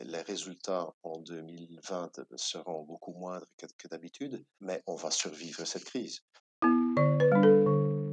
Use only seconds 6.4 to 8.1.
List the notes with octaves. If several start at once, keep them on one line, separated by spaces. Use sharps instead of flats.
B3 E4
D3 D5
B4
G3 D4
A4
D3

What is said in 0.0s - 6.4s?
Les résultats en 2020 seront beaucoup moindres que, d'habitude, mais on va survivre cette crise.